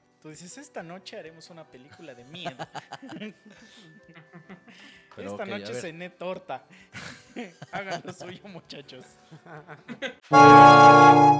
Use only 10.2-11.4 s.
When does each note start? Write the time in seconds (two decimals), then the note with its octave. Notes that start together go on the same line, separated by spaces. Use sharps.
10.33 A#2 D3 C#5 F5 G#5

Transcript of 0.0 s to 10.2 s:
Tú dices, esta noche haremos una película de miedo. Pero, esta ok, a noche cené torta. Hagan lo suyo, muchachos.